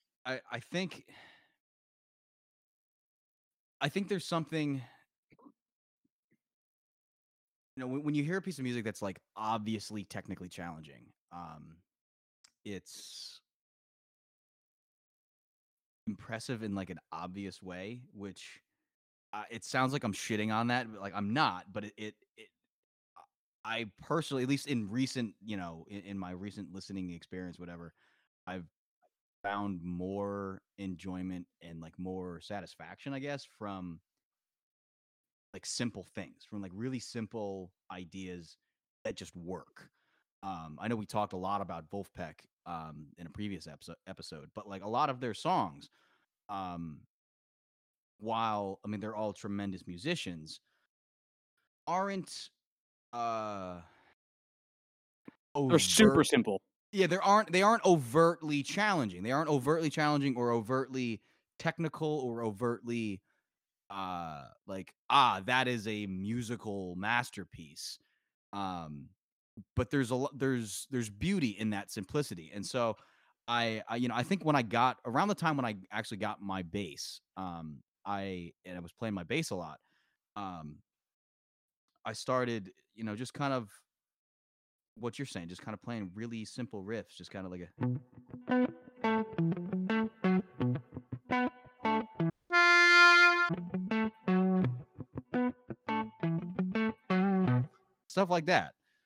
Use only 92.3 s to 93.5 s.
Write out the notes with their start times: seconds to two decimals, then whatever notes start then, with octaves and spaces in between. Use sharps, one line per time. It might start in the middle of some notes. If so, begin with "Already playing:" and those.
92.53 F4